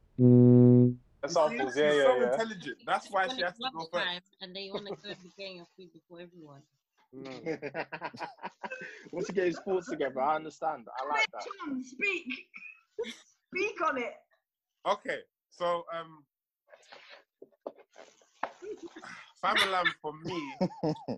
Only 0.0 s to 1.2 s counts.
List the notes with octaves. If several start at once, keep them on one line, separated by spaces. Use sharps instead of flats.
B2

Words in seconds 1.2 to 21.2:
You see, samples, she's yeah, yeah, so yeah. intelligent. That's why she has to go first. and then you want to go be getting your food before everyone. Once you get his thoughts together, I understand. I like that. Tom, speak. Speak on it. Okay, so um, Famalam for me,